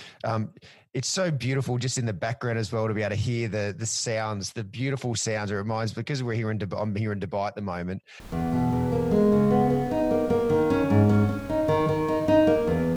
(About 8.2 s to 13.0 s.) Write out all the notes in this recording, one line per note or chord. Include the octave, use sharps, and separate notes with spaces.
E2
B2
E2
A#3
G#3
C#3
B3
B3
D#4
A#3
A#3
D#3
C#4
G#2
C#4
C#4
D#4
D#3
D#3
D#4
D#4
A#3
E2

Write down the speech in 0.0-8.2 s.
Um, it's so beautiful just in the background as well to be able to hear the the sounds, the beautiful sounds. It reminds because we're here in Dubai, I'm here in Dubai at the moment